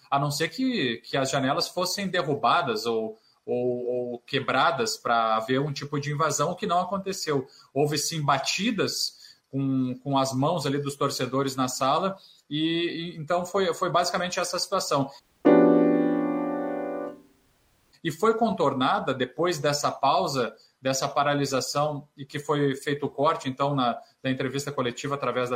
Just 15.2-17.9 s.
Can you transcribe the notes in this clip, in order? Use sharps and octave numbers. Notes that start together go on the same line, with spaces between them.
F3 B3 C#4 D4 F#4 G4